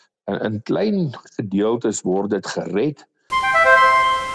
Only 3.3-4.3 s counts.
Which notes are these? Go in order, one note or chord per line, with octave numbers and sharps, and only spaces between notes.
C6
G5
E5
C5
C6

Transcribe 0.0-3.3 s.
in, in klein gedeeltes word dit gered,